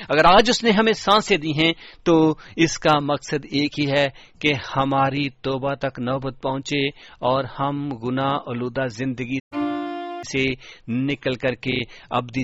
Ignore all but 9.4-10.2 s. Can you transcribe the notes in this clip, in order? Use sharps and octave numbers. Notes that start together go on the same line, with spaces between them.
D4 F4